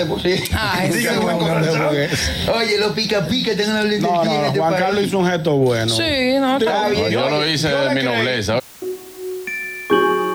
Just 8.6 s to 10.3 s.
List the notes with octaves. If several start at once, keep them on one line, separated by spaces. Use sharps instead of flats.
F#4
A6 D7
F#3 G#4 C#6 G6 F#7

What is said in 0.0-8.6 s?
Deposita. Ay, sí. Oye, los pica pica tengan la No, no, no, Juan Carlos hizo un gesto bueno. Sí, no, Está bien. Yo lo hice de mi nobleza.